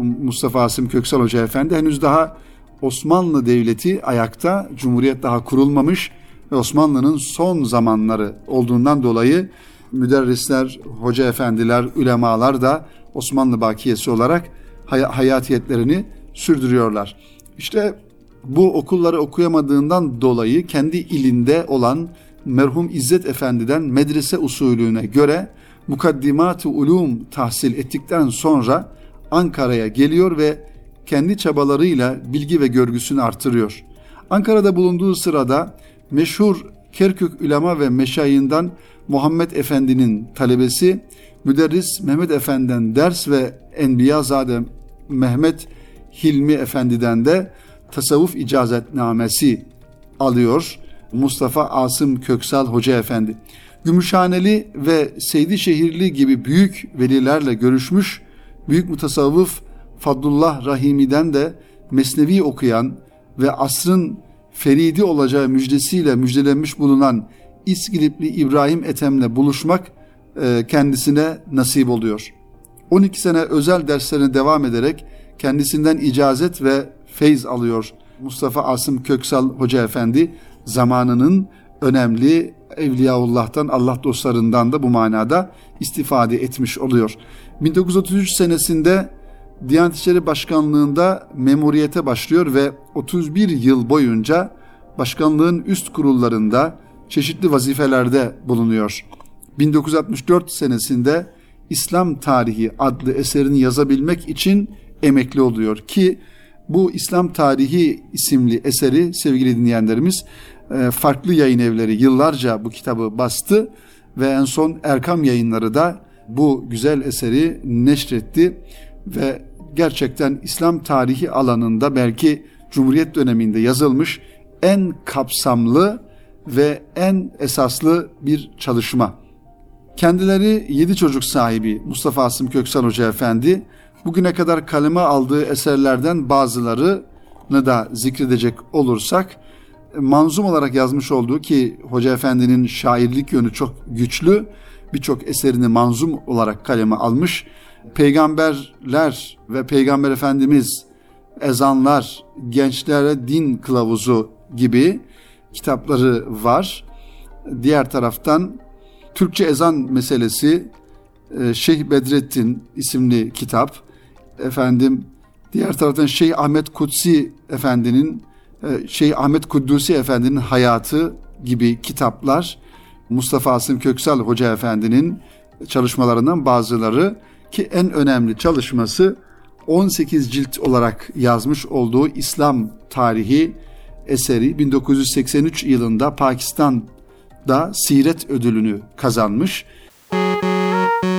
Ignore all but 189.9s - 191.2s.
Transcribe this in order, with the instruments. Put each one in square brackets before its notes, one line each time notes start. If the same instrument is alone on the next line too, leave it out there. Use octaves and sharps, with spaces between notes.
[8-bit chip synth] F#3 [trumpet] G#4
[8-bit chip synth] F#3 [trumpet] G#4
[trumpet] A#4
[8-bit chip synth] F#3